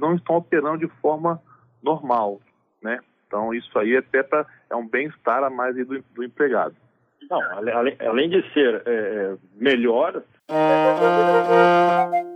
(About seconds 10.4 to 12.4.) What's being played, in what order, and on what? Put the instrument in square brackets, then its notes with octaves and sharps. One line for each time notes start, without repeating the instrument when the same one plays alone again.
[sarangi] D#3 [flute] D#5
[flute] C#5
C5
[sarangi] F3 [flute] A#4
[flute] A4
C5
A#4
[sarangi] F3 [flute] A#4
[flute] F#5
F5